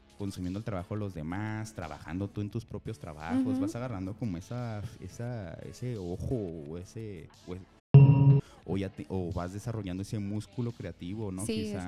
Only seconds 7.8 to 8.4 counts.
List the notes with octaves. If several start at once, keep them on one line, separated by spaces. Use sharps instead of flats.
C#3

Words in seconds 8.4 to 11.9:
o ya te- o vas desarrollando ese músculo creativo, ¿no? sí, Quizá.